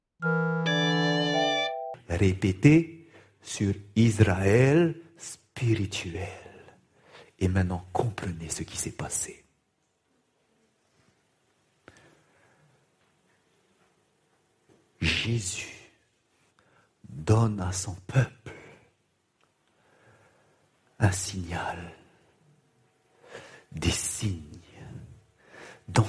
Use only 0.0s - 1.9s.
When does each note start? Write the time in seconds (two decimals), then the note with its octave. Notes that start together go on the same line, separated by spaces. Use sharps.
0.22 E3 A#4 F6
0.67 D3 D5 G#6
1.33 B4 E5 G5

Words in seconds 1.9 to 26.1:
répéter sur Israël spirituel. Et maintenant, comprenez ce qui s'est passé. Jésus donne à son peuple un signal, des signes dans